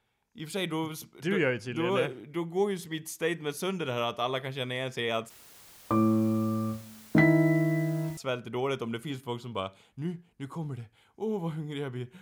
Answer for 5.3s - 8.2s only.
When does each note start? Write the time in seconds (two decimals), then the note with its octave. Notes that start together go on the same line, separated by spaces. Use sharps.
5.91 A2 D6
7.15 D#3 E4 B6